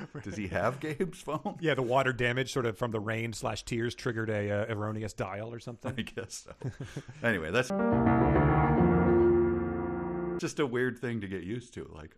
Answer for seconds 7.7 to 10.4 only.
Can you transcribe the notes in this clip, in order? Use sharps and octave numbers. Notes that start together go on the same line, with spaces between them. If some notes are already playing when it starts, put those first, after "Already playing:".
Already playing: G3
A#3
C2
C2
D2
D2
D#3
A#3
F2
A#3
F3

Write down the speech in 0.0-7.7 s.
does he have Gabe's phone? Yeah, the water damage sort of from the rain slash tears triggered a uh, erroneous dial or something. I guess so. anyway, that's